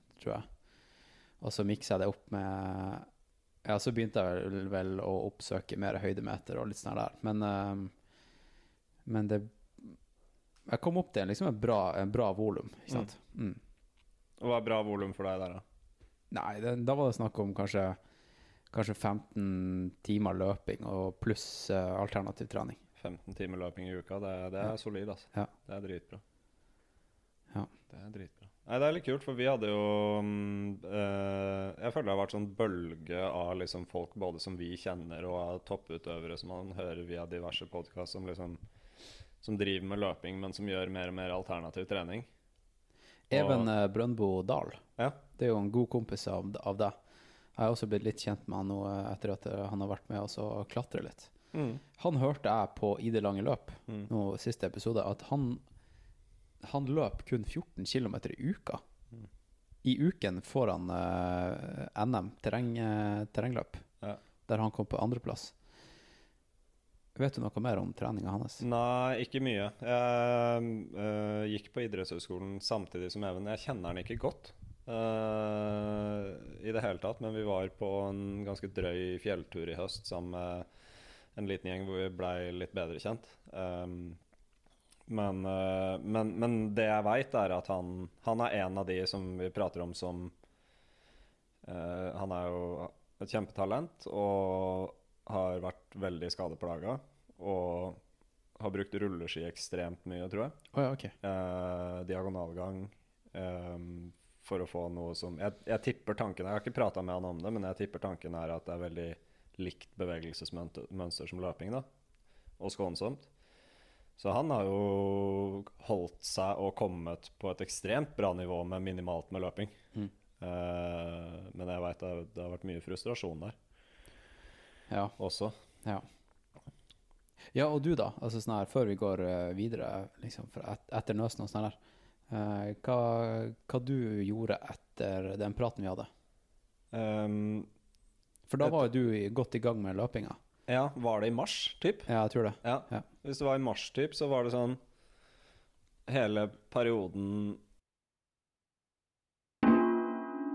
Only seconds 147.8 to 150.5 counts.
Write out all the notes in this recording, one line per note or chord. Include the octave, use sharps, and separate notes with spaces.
A#3 C#4 D4 F4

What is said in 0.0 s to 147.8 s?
tror jeg. Og så miksa jeg det opp med Ja, så begynte jeg vel, å oppsøke mer høydemeter og litt sånn der. Men, eh, men det Jeg kom opp til liksom en bra, en bra volum, ikke sant. Mm. Og hva er bra volum for deg der, da? Nei, det, da var det snakk om kanskje, kanskje 15 timer løping og pluss eh, alternativ trening. 15 timer løping i uka, det, det er solid, altså. Ja. Det er dritbra. Ja. Det er dritbra. Nei, det er litt kult, for vi hadde jo mm, eh, Jeg føler det har vært sånn bølge av liksom folk både som vi kjenner, og av topputøvere som man hører via diverse podkast, som liksom Som driver med løping, men som gjør mer og mer alternativ trening. Even og, Brøndbo Dahl, Ja. det er jo en god kompis av, av deg. Jeg har også blitt litt kjent med han nå eh, etter at eh, han har vært med oss og klatre litt. Mm. Han hørte jeg på I det lange løp, nå siste episode, at han, han løp kun 14 km i uka. I uken får han uh, NM, terreng, uh, terrengløp, ja. der han kom på andreplass. Vet du noe mer om treninga hans? Nei, ikke mye. Jeg uh, gikk på idrettshøyskolen samtidig som Even. Jeg kjenner han ikke godt i det hele tatt, men vi var på en ganske drøy fjelltur i høst sammen med en liten gjeng hvor vi blei litt bedre kjent. Um, men, øh, men, men, det jeg veit, er at han, han, er en av de som vi prater om som uh, Han er jo et kjempetalent og har vært veldig skadeplaga. Og har brukt rulleski ekstremt mye, tror jeg. Oh, ja, okay. eh, diagonalgang. Eh, for å få noe som Jeg, jeg tipper tanken Jeg har ikke prata med han om det, men jeg tipper tanken er at det er veldig likt bevegelsesmønster som løping, da. Og skånsomt. Så han har jo holdt seg og kommet på et ekstremt bra nivå med minimalt med løping. Mm. Uh, men jeg veit det, det, har vært mye frustrasjon der ja. også. Ja. ja, og du, da? Altså sånn her, Før vi går eh, videre, liksom, et, etter Nøsen og sånn her. Uh, hva, hva, du gjorde etter den praten vi hadde? Um, For da var jo du godt i gang med løpinga. Ja, var det i mars, typ? Ja, jeg tror det. Ja. Ja. Hvis det var i mars, typ, så var det sånn Hele perioden